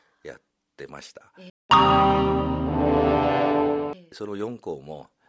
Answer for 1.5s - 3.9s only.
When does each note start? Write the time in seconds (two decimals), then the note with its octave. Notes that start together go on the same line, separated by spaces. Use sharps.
1.71 D#2 C3 G3 A#5 C#6 D#6
2.67 E2 G2 D3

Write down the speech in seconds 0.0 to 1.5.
やってました。